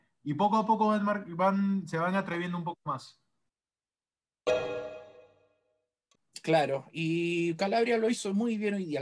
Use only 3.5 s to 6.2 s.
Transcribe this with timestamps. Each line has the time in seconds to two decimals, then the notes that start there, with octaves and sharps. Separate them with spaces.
4.47 G2 A#4 D#5 G#5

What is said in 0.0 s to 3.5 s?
y poco a poco van, se van atreviendo un poco más.